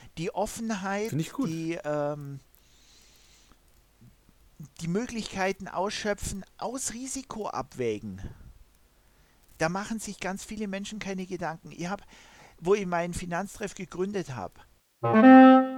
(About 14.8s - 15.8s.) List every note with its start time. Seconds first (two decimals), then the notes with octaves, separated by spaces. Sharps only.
15.03 A#2
15.12 A3
15.22 C4